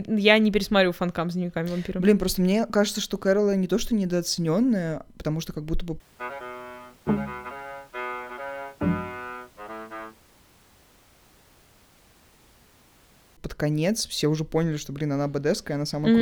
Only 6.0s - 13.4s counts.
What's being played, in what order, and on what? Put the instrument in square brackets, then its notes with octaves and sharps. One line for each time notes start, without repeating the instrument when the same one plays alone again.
[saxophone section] B2
C#3
B2
[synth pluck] D2 D3 G#3 [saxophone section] B2
[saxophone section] C#3
B2
B2
C#3
B2
B2
C#3
[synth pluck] G#1 F#2 F3 G#3 D4 [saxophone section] B2
[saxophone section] G#2
A2
A2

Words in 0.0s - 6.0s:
ну, я не пересматриваю фанкам с дневниками вампира. Блин, просто мне кажется, что Кэролайн не то, что недооцененная, потому что как будто бы